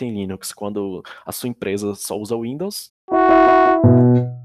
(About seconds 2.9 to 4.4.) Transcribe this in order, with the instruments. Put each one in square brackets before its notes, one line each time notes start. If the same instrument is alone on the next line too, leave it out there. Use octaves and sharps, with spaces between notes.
[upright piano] E4 [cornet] F#4
[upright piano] E4
E4
E4
B2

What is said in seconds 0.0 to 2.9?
em Linux quando a sua empresa só usa Windows,